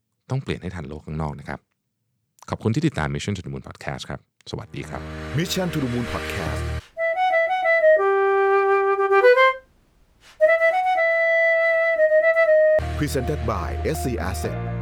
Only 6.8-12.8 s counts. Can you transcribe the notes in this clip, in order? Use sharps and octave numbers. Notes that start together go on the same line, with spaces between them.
E5
F#5
E5
F#5
E5
D#5
G4
G4
G4
B4
C5
D#5
E5
E5
F#5
F#5
E5
D#5
D#5
E5
E5
D#5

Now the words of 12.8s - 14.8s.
Presented by SC Asset